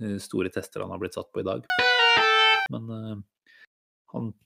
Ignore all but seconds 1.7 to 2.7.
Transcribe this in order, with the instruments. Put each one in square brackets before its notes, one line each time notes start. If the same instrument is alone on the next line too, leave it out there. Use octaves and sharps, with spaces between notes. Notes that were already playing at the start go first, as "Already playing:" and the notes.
Already playing: [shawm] F#5
[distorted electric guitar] B4
A#4
[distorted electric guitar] A4 [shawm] G5